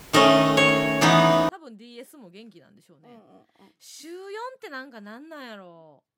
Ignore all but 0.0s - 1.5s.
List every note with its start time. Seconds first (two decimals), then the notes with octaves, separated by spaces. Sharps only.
0.13 D#3 A3 C#4 D#5
0.57 C#5
1.01 E3 B3 D#4